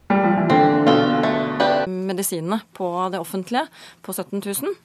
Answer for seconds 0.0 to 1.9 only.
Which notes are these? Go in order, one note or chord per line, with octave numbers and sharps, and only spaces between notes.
G3
F3
E3
D3 C4
B2 F4 A4
A3
D4 G4 B4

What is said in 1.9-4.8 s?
medisinene på det offentlige, på 17 000.